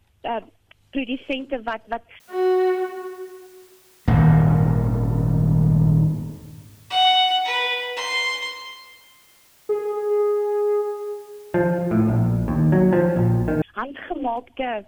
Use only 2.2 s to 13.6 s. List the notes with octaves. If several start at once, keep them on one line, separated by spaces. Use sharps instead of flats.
F#4
D#1 G#1 G2 A#3
F#5
B4
C6
G#4
F3
A2
A#1
D#2
F#3
F3
A#1
D#3